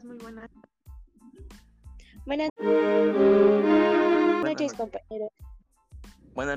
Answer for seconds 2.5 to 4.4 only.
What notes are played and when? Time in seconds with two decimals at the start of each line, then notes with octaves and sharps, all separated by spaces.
2.62 G#3 D#4 A#4
3.13 G#3 C#4 G4
3.65 G#3 D#4 F4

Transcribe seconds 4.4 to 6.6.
noches, compañeros. Buenas